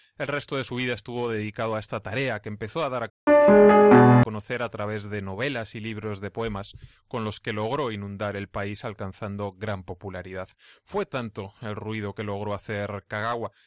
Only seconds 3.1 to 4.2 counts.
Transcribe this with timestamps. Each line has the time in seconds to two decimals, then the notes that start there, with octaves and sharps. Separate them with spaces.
3.27 D4
3.48 G#3
3.69 G#4
3.91 B2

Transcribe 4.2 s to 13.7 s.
conocer a través de novelas y libros de poemas con los que logró inundar el país alcanzando gran popularidad. Fue tanto el ruido que logró hacer Kagawa